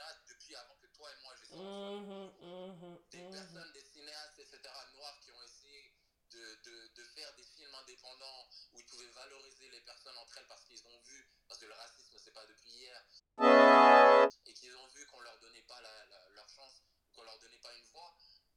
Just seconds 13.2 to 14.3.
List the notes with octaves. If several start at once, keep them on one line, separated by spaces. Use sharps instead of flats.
B3 C#4 G#4 D#5 E5 A5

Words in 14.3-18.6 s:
et qu'ils ont vu qu'on leur donnait pas la, leur chance qu'on leur donnait pas une voix,